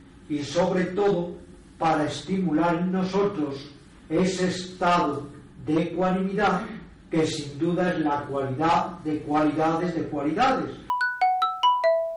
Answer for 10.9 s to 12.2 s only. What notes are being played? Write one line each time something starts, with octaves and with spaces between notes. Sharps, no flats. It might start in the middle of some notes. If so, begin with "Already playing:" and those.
Already playing: B5
F#6
F#5
E6
B5
E5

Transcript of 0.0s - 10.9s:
y sobre todo para estimular en nosotros ese estado de ecuanimidad que sin duda es la cualidad de cualidades de cualidades,